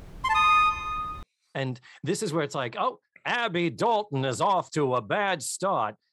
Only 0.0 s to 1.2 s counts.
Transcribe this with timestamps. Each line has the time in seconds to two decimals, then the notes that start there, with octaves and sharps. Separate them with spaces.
0.24 C6
0.29 A5
0.35 D#6